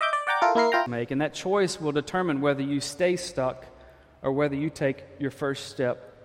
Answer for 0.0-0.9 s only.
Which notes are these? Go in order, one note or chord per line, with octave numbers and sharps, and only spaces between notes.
D#5 E5 D6 G6
D5
D5 F#5 G5 A#5 D6
E4 F4 A4 A#4
A#3 E4 A#4 C7
E4 F4 G5 A#5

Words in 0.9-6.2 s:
make, and that choice will determine whether you stay stuck or whether you take your first step